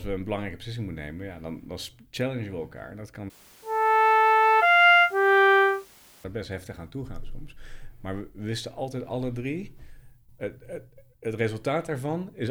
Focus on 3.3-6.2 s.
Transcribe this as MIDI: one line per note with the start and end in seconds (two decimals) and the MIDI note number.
3.65 4.58 69
4.62 5.05 77
5.13 5.79 67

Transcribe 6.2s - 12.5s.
er best heftig aan toe gaan soms. Maar we, wisten altijd alle drie, het, het, het resultaat daarvan is